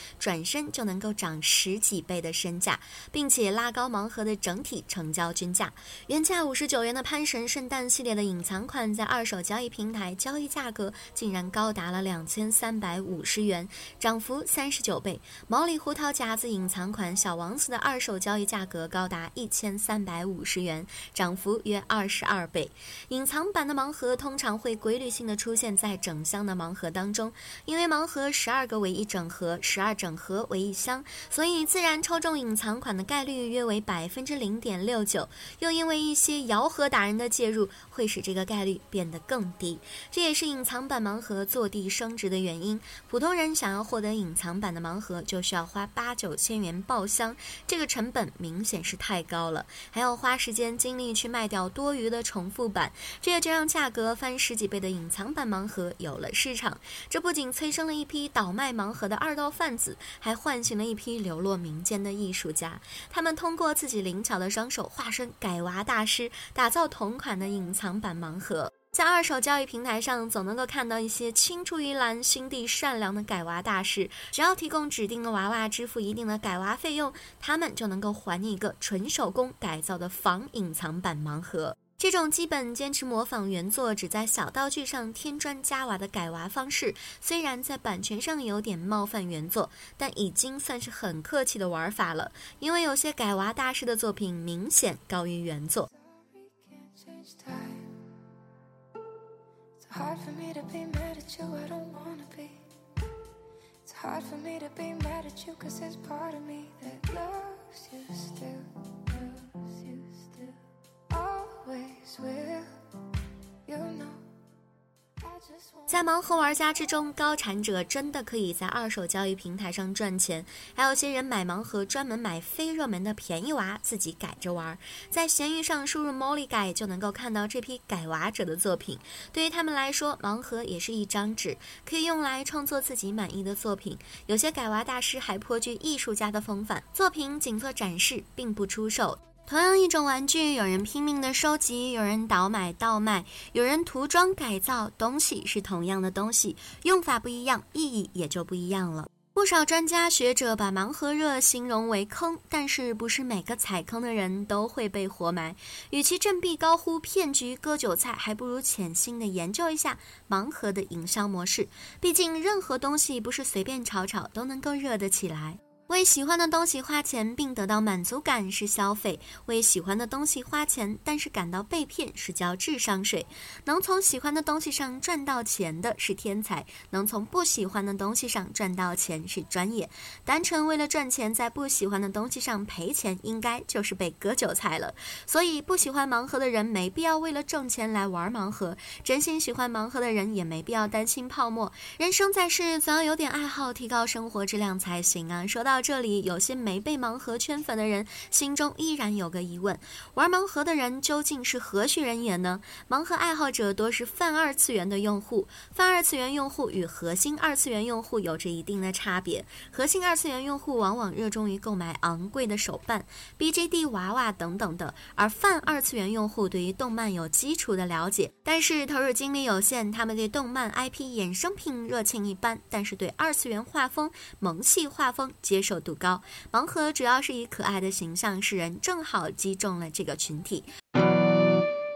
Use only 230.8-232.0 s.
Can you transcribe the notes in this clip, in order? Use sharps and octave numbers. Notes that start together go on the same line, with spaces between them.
B2 E3 F#3 D5